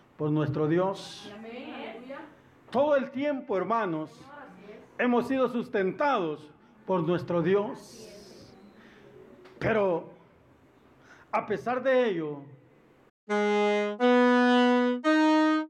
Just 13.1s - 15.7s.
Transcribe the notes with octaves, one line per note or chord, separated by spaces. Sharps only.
G#3
B3
D#4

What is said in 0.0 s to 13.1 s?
por nuestro Dios. Todo el tiempo, hermanos, hemos sido sustentados por nuestro Dios. Pero a pesar de ello,